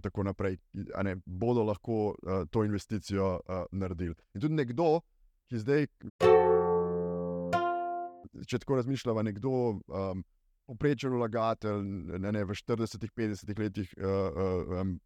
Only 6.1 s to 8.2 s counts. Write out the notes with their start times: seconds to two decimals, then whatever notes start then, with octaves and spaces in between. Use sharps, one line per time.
6.21 F2 F#4 A4
7.53 F4